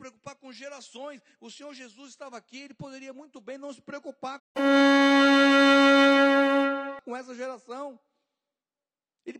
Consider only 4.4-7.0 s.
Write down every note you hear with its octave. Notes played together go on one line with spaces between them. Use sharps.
C#4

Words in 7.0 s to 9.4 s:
com essa geração. Ele